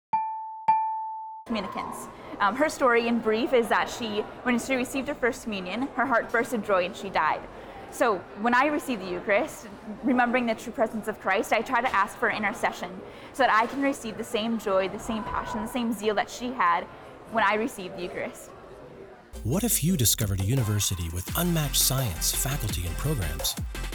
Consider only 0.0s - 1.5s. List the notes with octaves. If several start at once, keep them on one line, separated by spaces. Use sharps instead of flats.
A5
A5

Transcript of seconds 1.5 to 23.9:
Communicants. Um, her story, in brief, is that she, when she received her First Communion, her heart burst with joy and she died. So when I receive the Eucharist, remembering the true presence of Christ, I try to ask for intercession so that I can receive the same joy, the same passion, the same zeal that she had when I received the Eucharist. What if you discovered a university with unmatched science, faculty, and programs?